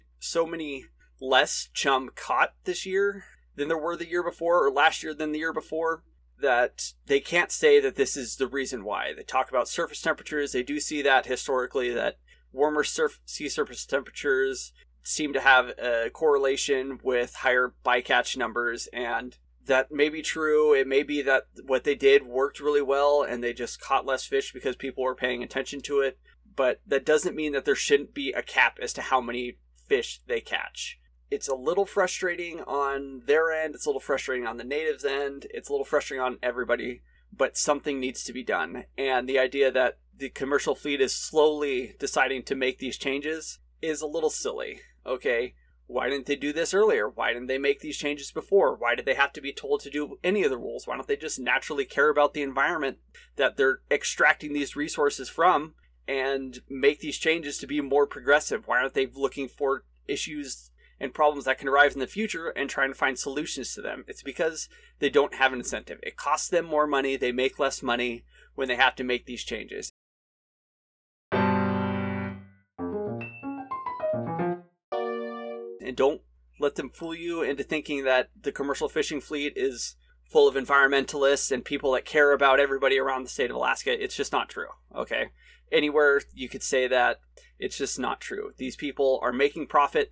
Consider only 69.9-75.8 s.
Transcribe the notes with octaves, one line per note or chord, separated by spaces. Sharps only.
G2 B2 G3 C5 A5
F2
G#3
A#2
E7
C#4
G5
C6
B5
D#5
A#2
E3
F3
A#3 F#4 D5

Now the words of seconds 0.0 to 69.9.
so many less chum caught this year than there were the year before or last year than the year before that they can't say that this is the reason why. They talk about surface temperatures. They do see that historically that warmer surf- sea surface temperatures seem to have a correlation with higher bycatch numbers and that may be true. It may be that what they did worked really well and they just caught less fish because people were paying attention to it. But that doesn't mean that there shouldn't be a cap as to how many fish they catch it's a little frustrating on their end. It's a little frustrating on the natives' end. It's a little frustrating on everybody, but something needs to be done. And the idea that the commercial fleet is slowly deciding to make these changes is a little silly. Okay, why didn't they do this earlier? Why didn't they make these changes before? Why did they have to be told to do any of the rules? Why don't they just naturally care about the environment that they're extracting these resources from and make these changes to be more progressive? Why aren't they looking for issues and problems that can arise in the future and trying to find solutions to them. It's because they don't have an incentive. It costs them more money, they make less money when they have to make these changes.